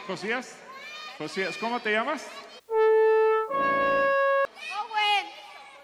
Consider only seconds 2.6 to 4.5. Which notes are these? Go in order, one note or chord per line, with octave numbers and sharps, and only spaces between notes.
A4
A1 G2 E3 C#5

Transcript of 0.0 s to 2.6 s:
¿Josías? Josías. ¿Cómo te llamas?